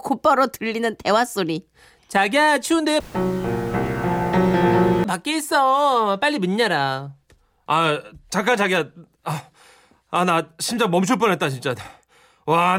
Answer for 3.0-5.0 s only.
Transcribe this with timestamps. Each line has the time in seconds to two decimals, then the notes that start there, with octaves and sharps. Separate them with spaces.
3.15 C2 F#3
3.44 A#2
3.74 C2
4.04 F3
4.33 C2 F#3
4.54 F3
4.63 A#2
4.73 F#3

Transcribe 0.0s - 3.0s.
곧바로 들리는 대화 소리. 자기야 추운데